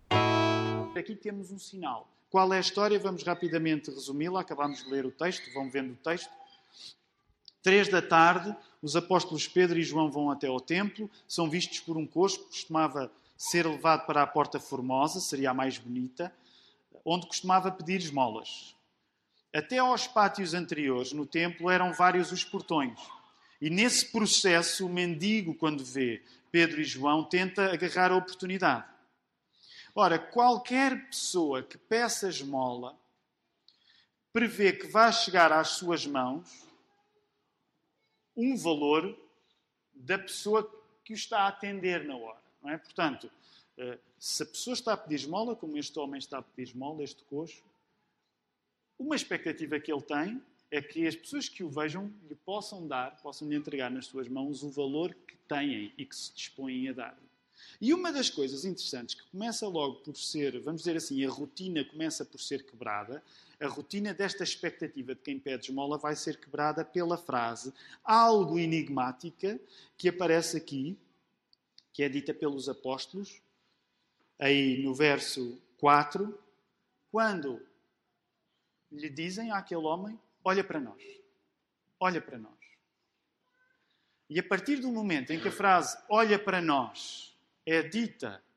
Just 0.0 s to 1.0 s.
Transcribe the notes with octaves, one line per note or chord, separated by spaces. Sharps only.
A2 E4 F#4 D#5 E5